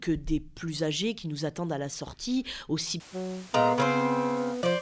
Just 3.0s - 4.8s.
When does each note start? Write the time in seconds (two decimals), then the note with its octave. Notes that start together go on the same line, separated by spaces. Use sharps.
3.14 F#3
3.54 A#2 G#3 B3 A#5
3.78 C#3 C4 C5
4.63 F3 C5 D5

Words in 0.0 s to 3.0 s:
que des plus âgés qui nous attendent à la sortie, aussi